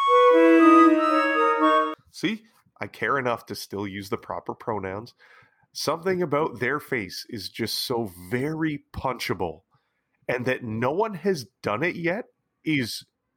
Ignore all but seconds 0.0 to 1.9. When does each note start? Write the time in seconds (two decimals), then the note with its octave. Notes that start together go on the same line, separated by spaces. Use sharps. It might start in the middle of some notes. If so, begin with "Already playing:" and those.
Already playing: C#6
0.09 B4
0.34 E4
0.60 D#4 D#6
0.84 D#4
0.97 E6
1.09 C#5
1.34 A#4 D#6
1.59 D#4 C#6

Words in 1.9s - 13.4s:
See, I care enough to still use the proper pronouns. Something about their face is just so very punchable, and that no one has done it yet is